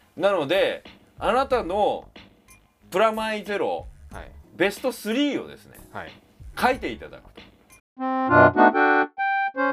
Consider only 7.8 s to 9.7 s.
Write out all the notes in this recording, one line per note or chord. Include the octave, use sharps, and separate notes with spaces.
C4
F#2 B2 D4 F4
A3 B3 D4 D#4 F#4
D4 F#4 A4 G5
G5
C#4 C5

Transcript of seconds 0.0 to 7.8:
なのであなたのプラマイゼロはい。ベスト3をですねはい。書いていただくと